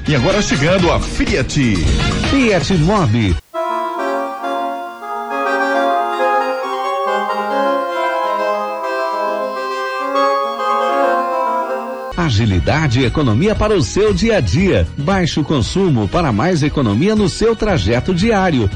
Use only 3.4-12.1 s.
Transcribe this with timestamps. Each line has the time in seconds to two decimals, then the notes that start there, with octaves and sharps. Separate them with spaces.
3.54 E4 F4 E5
3.69 A#3
3.83 F4
3.98 C#4 G4 G5
4.13 A#3
4.28 A#3
4.42 C#4 F4 F5
4.57 C#4
4.72 F4
4.86 A#3
5.01 G#4
5.15 A#3
5.30 C#4 G#4 G#5
5.45 C#4 G4 G5
5.59 C#4 G4 G5
5.74 A#3 F4 F5
5.89 G#4
6.04 F4
6.12 A#5
6.19 C4 G#4 G#5
6.33 C4
6.40 A#4 A#5
6.48 C4
6.62 G4 C#6
6.73 G4 C6
6.83 C#5 C#6
6.92 G4
7.06 G#3 C5 C6
7.21 G#3
7.29 A#4 A#5
7.36 G#3
7.50 C#4 C5 C6
7.65 F4
7.79 F4
7.91 E4 F5
8.03 G5
8.09 E4
8.15 G#5
8.24 G#3 A#5
8.38 G#3 C5 C6
8.53 G#4
8.67 E4
8.83 G4 C5 C6
8.98 E4
9.12 G#3
9.27 C4
9.41 C4
9.56 G4
9.70 G4
9.85 G4
10.00 C#4
10.14 G#4 C#5 C#6
10.29 G#4
10.44 A#3
10.58 G#4 C5 C6
10.69 A#3 C#5 C#6
10.80 C5 C6
10.88 C#4 F4 C#5
11.02 C4 C5
11.17 C4
11.32 E4
11.46 A#3 A#4
11.62 G4
11.68 C4 C5
11.75 A#3
11.91 C4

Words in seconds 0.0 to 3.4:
E agora chegando a Fiat. Fiat Mobi.